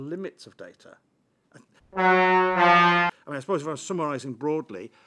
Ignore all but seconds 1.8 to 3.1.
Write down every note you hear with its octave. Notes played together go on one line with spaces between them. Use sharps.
F#3
F3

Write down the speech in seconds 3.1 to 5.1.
mean, I suppose if I was summarising broadly,